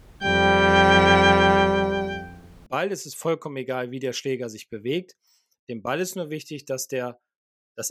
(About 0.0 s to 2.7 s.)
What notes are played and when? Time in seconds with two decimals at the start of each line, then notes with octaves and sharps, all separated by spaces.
0.23 F2 G3 G5